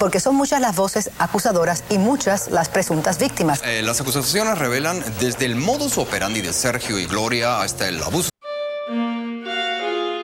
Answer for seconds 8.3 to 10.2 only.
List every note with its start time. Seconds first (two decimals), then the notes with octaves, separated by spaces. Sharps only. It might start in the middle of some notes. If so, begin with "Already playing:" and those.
8.43 D5
8.88 A#3
9.42 F#4 F5
9.82 F4 G#4